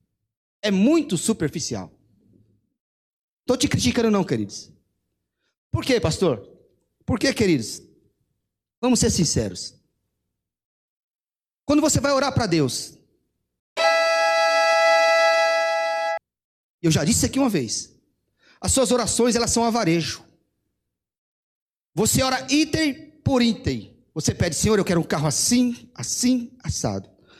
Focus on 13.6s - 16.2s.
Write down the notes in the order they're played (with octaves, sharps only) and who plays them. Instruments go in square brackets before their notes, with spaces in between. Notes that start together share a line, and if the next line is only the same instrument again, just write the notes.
[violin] E5 G#5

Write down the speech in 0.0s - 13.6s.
é muito superficial. Estou te criticando, não, queridos. Por quê, pastor? Por quê, queridos? Vamos ser sinceros. Quando você vai orar para Deus,